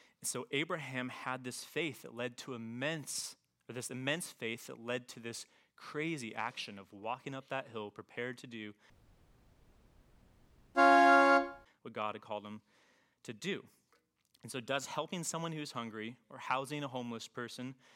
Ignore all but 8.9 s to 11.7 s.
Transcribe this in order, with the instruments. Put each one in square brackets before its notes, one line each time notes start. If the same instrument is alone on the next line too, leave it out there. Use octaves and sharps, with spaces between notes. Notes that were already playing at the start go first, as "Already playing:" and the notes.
[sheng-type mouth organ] C#4 F4 C#5 F5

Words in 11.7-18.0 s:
what God had called him to do. And so, does helping someone who's hungry or housing a homeless person